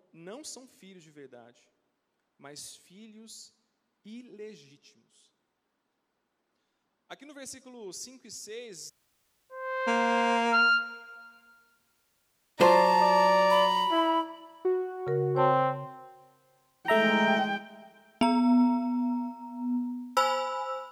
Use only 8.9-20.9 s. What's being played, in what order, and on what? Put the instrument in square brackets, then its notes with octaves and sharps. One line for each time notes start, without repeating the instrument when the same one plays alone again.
[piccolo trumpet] C5
[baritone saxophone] A#3
[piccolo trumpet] F6
[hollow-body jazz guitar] F#3 F4 C5 [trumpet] D5 [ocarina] A5 [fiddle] A#5
[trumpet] D5
[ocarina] B5
[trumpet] E4
[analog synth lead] F#4
[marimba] C#3 A#4
[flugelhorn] C4 [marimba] C#5 A5
[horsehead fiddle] G#3 G5 [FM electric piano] A3 E5 A#5
[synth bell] B3 A#5
C5 G#5 B5 E6